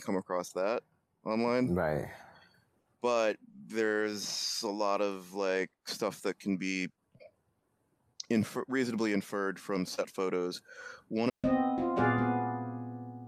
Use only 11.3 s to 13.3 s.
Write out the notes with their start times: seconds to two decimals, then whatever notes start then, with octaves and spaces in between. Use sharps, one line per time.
11.44 B3 C4 D#5
11.78 F4
11.96 A#2 B3 G#4 D5 F5 F#5
12.18 B3